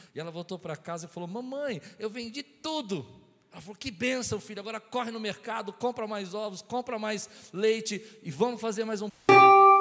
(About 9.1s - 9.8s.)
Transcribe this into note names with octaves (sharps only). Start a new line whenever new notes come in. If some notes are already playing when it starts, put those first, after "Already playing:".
G4